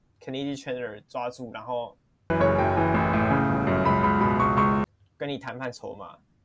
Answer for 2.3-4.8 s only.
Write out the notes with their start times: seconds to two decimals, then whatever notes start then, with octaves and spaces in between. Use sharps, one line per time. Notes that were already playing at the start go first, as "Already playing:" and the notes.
Already playing: F#2 E3 B4
2.40 F#1 C#5
2.58 F#2 G5
2.77 E3
2.94 A1
3.13 A2
3.30 C#3
3.49 G1
3.67 F#2
3.85 C#2 B5
4.03 C#2 B5
4.21 B2 B5
4.40 C#2 C#6
4.57 C#2 C#6